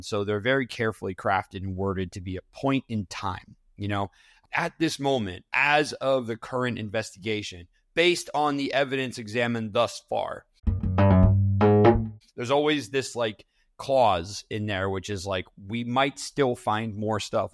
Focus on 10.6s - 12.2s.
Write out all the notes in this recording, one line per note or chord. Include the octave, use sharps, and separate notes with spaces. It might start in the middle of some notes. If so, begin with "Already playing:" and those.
F#2
F#2
G2
F#2
G2
G#2
A#2
A2